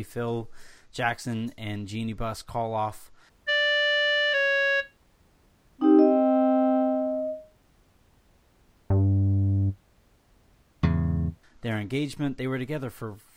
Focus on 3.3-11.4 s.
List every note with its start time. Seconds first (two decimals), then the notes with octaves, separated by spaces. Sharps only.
3.47 D5
4.33 C#5
5.81 C4 D#4 G4
5.99 D#5
8.90 G2
10.83 E2 G#2 C#3